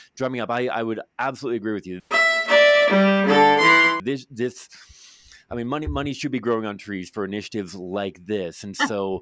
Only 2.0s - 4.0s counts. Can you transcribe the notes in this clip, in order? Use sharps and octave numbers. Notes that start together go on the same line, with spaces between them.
E5
D5 E5
G3
D3 A4
E3 C6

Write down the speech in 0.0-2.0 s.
drumming up? I, I would absolutely agree with you.